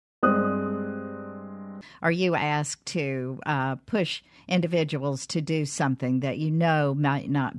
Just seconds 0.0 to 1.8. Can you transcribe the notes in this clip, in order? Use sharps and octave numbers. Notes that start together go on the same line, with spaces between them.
G2 G#3 C4 D5 D#6 F#6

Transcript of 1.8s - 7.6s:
Are you asked to uh, push individuals to do something that you know might not